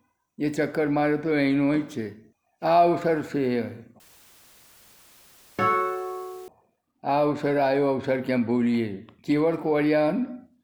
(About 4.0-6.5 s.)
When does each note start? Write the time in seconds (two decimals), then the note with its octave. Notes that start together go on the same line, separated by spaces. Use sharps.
5.59 F#4 A4 C#5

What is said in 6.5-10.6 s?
આ અવસર આવ્યો અવસર કેમ ભૂલીએ કેવળ કોળિયાન